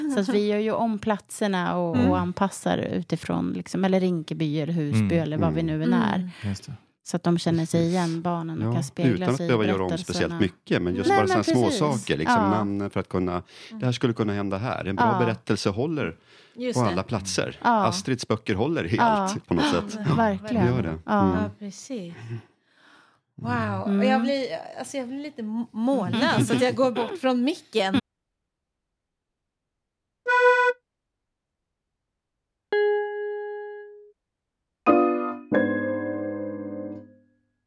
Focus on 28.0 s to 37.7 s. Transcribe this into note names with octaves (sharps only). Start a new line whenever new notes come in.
B4
G#4
B3 D4 F4 D#6 D#7
G#2 B3 D4 C5 G#6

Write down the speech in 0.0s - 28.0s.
Så att vi gör ju om platserna och, och anpassar utifrån, liksom, eller Rinkeby eller Husby eller vad vi nu än är. Så att de känner sig igen, barnen, och Ja, kan spegla utan att sig i behöva göra om berättelserna. speciellt mycket, men just Nej, bara men sådana små precis. saker, liksom Ja. namnen för att kunna, det här skulle kunna hända här. En bra Ja. berättelse håller Just på det. alla platser. Ja. Astrids böcker håller Ja. allt på något sätt. Verkligen. Gör det. Ja. Ja, precis. Wow, och jag blir, alltså jag blir lite mållös så att jag går bort från micken.